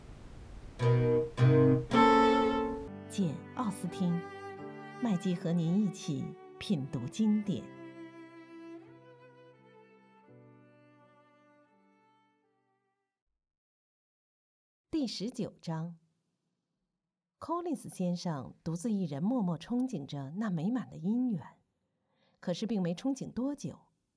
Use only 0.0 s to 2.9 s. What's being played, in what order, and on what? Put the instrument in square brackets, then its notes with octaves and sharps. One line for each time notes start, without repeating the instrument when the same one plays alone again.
[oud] B2 D#3
G#2 C3 D#3
[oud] A#3 C4 [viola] C#4 A4